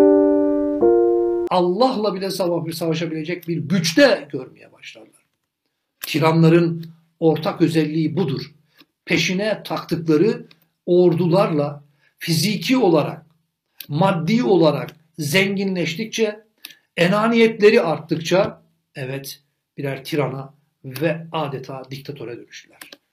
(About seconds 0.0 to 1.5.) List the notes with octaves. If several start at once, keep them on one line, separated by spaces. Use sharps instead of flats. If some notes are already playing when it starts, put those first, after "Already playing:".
Already playing: D4 G4
F4 A#4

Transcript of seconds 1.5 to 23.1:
Allah'la bile savaşabilecek bir güçte görmeye başlarlar. Tiranların ortak özelliği budur. Peşine taktıkları ordularla fiziki olarak, maddi olarak zenginleştikçe, enaniyetleri arttıkça evet birer tirana ve adeta diktatöre dönüştüler.